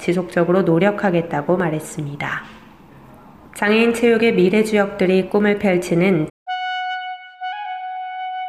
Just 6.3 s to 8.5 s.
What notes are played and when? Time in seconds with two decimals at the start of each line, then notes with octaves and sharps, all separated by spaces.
6.47 F#5
7.41 F#5
7.52 G#5
7.65 F#5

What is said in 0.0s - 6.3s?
지속적으로 노력하겠다고 말했습니다. 장애인 체육의 미래 주역들이 꿈을 펼치는